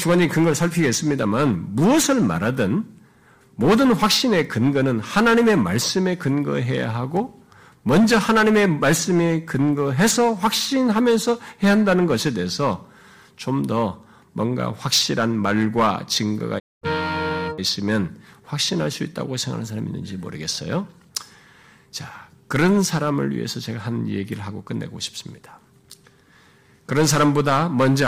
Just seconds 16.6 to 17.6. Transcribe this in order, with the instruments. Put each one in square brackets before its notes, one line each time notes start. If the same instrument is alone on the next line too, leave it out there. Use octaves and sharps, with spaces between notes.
[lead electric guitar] F2 [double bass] D#3 [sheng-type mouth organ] A#4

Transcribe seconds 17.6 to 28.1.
있으면 확신할 수 있다고 생각하는 사람이 있는지 모르겠어요. 자, 그런 사람을 위해서 제가 한 얘기를 하고 끝내고 싶습니다. 그런 사람보다 먼저